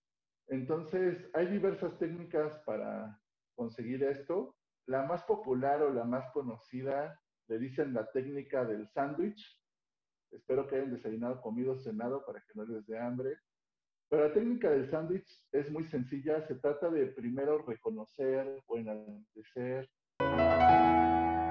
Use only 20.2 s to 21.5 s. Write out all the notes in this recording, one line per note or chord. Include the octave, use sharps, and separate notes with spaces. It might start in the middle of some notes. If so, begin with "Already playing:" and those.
Already playing: E2 C#3 E3 B4 C#5
E2
E5
E2 E5
F#5
E3 G#5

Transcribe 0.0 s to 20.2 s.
Entonces, hay diversas técnicas para conseguir esto. La más popular o la más conocida le dicen la técnica del sándwich. Espero que hayan desayunado, comido, cenado para que no les dé hambre. Pero la técnica del sándwich es muy sencilla. Se trata de primero reconocer o enaltecer